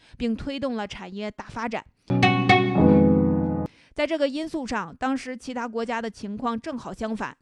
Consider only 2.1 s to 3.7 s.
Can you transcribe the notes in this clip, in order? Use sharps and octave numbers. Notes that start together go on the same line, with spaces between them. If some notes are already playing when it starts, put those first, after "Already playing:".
Already playing: B2 F#3 C#4
F#4
F#4
F2 D#3 G#3 B3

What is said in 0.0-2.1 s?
并推动了产业大发展。